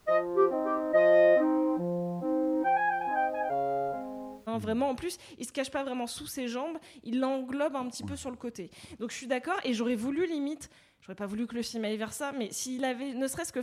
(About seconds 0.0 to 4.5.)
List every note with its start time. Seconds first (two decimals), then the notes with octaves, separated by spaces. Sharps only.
0.07 F3 D#5
0.35 G4
0.50 C4 D#4
0.65 G4
0.93 F3 D#5
1.35 C4 D#4
1.77 F3
2.21 C4 D#4
2.63 F3 G5
2.76 G#5
2.89 G5
3.01 G#5
3.07 C4 D#4
3.15 G5
3.33 G#5
3.41 G5
3.49 C#3 F5
3.92 G#3 C4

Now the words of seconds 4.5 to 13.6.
hein. Vraiment, en plus, il se cache pas vraiment sous ses jambes, il l'englobe un petit peu sur le côté. Donc je suis d'accord, et j'aurais voulu limite. J'aurais pas voulu que le film aille vers ça, mais s'il avait ne serait-ce que